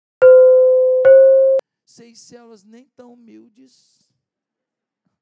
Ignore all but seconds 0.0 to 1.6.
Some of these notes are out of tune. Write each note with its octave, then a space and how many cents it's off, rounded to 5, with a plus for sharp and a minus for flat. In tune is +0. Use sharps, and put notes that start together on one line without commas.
C5 -35
C5 +35